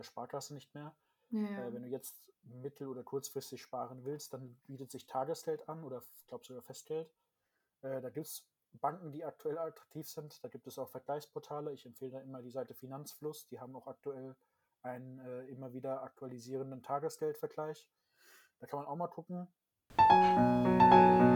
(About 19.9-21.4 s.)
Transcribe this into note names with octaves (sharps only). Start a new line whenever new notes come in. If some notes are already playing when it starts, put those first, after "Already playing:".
A5
F#3 G#5
B2
F#3
A5
F#3 G#5
B2